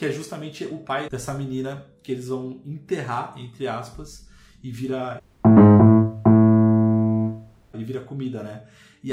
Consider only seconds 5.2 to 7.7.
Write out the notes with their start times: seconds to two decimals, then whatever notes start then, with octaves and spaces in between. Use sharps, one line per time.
5.45 A2
5.57 G#2
5.79 A2
6.25 A2